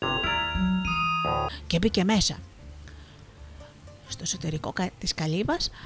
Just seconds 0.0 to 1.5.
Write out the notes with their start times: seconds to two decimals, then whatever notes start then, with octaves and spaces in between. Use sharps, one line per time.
0.02 G1 C3 G#6 F7
0.24 D#2 E4 D5 A#5 E6 F6 F7
0.55 F#3
0.85 E3 D#6 D#7
1.25 D2 A2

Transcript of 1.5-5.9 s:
και μπήκε μέσα. Στο εσωτερικό της καλύβας